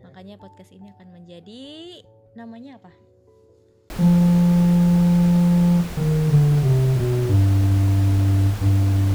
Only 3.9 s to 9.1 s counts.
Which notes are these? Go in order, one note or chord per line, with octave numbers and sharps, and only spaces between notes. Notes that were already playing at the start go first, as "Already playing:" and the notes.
F3
D#3
D3
C3
B2
G2
G2